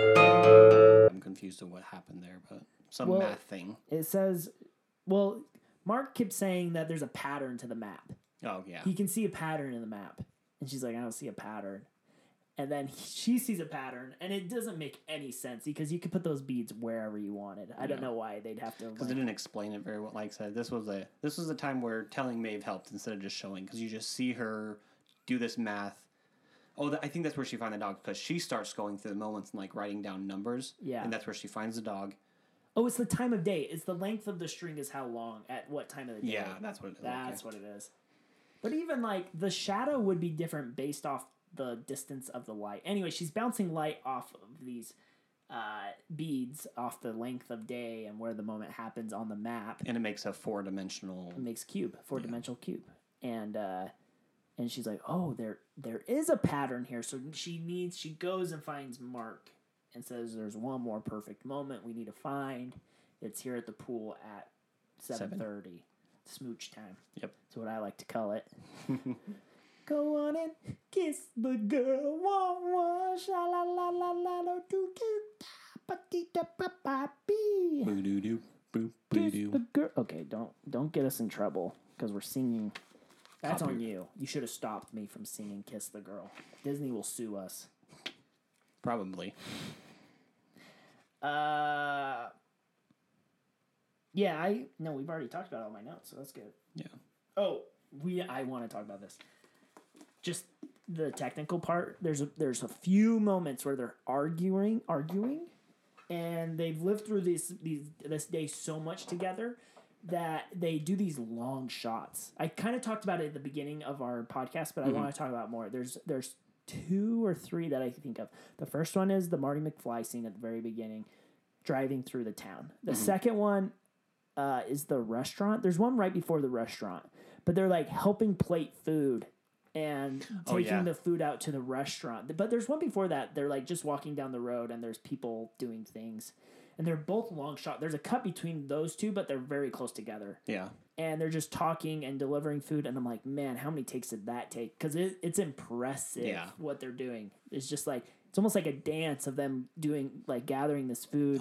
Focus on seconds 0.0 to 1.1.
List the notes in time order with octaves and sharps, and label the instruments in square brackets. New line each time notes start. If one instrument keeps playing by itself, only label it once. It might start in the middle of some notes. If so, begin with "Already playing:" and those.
Already playing: [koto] A2 F5
F3 D#5
A2
A2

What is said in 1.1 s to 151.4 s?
I'm confused on what happened there, but some Well- math thing. It says, well, Mark keeps saying that there's a pattern to the map. Oh yeah, He can see a pattern in the map, and she's like, I don't see a pattern. And then he- she sees a pattern, and it doesn't make any sense because you could put those beads wherever you wanted. I don't know why they'd have to. because they didn't explain it very well. Like I said, this was a this was a time where telling Maeve helped instead of just showing because you just see her do this math. Oh, I think that's where she finds the dog because she starts going through the moments and like writing down numbers. Yeah. and that's where she finds the dog. Oh, it's the time of day. It's the length of the string is how long at what time of the day. Yeah, that's what it is. That's okay. what it is. But even like the shadow would be different based off the distance of the light. Anyway, she's bouncing light off of these uh, beads off the length of day and where the moment happens on the map. and it makes a four dimensional. It makes cube, four dimensional cube, and uh, and she's like, oh, there there is a pattern here. So she needs she goes and finds Mark and says, there's one more perfect moment we need to find. It's here at the pool at seven thirty. Smooch time. Yep. That's what I like to call it. Go on and kiss the girl. Wah, wah, sha la la la la la do do da ba dee da ba ba bee. Boo doo doo boo boo Kiss the girl. Okay, don't don't get us in trouble because we're singing. That's on you. You should have stopped me from singing "Kiss the Girl." Disney will sue us. Probably. Uh, yeah, I no, we've already talked about all my notes, so that's good. Yeah. Oh, we I want to talk about this. Just the technical part. There's a there's a few moments where they're arguing, arguing, and they've lived through this these this day so much together that they do these long shots. I kind of talked about it at the beginning of our podcast, but I want to mm-hmm. talk about more. There's there's two or three that I think of. The first one is the Marty McFly scene at the very beginning, driving through the town. The mm-hmm. second one uh, is the restaurant. There's one right before the restaurant, but they're like helping plate food and taking Oh, yeah. the food out to the restaurant. But there's one before that. They're like just walking down the road and there's people doing things. And they're both long shot. There's a cut between those two, but they're very close together. Yeah. And they're just talking and delivering food. And I'm like, man, how many takes did that take? Because it, it's impressive Yeah. what they're doing. It's just like It's almost like a dance of them doing like gathering this food